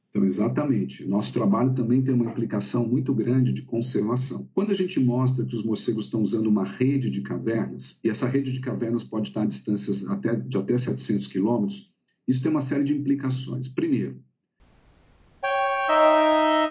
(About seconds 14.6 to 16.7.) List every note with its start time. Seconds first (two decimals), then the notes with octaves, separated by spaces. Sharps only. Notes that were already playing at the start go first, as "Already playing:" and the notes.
15.43 C#5 G5
15.89 D#4 D#5 E5 E6